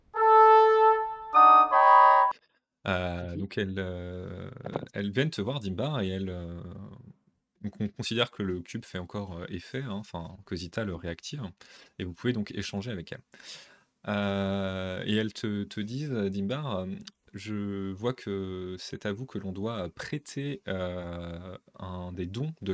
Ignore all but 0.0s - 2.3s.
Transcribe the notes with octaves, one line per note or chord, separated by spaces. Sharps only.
A4
D4 D#4 F#5 D#6
C#5 D#5 G5 A#5 B5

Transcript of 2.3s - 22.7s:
Donc, elles, viennent te voir, Dimbar, et elles. donc, on considère que le cube fait encore effet, hein, enfin, que Zita le réactive, et vous pouvez donc échanger avec elles. Euh, et elles te, te disent, Dimbar, euh, je vois que c'est à vous que l'on doit prêter euh, un des dons de